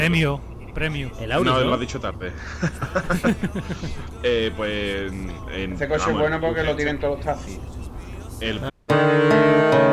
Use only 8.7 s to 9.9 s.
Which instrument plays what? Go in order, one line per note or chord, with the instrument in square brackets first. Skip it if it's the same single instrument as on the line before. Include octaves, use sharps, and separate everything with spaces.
[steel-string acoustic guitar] D3 [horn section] D#3
[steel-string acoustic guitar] A3
C#3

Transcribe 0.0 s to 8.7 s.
Premio, premio. El Auris, no, ¿no? lo has dicho tarde. eh, pues. En, Este coche es bueno porque lo tienen todos los taxis. El Ah.